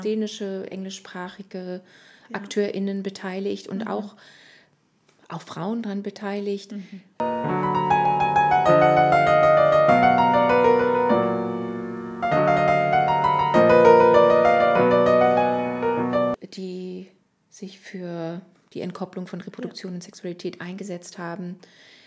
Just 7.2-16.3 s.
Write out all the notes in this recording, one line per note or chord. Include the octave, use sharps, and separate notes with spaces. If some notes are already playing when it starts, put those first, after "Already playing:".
Already playing: A#2 B4 D#5 A#5
D3 F#3
B5
A#5
G#5
G#5
G#5
G#5
F#5
D3 F3 D#5
F#5
F#5
F5
D#5
D#5
D5
D#5
B2 F#3 F5
F#5
A#5
D5
B4
A#4
B4
B4
A#2 F#3 D5
F5
D3 F#3 D#5
F5
D#5
F5
F#5
A#5
B5
A#5
A#2 F3 D#5
B4
A#4
B4
D5
D#5
F5
D5
B2 F#3 B4
D5
D#5
F#5
G#5
A#4
B2 F#3
D5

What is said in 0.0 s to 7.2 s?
dänische, englischsprachige ja. AkteurInnen beteiligt und mhm. auch, auch Frauen daran beteiligt, mhm.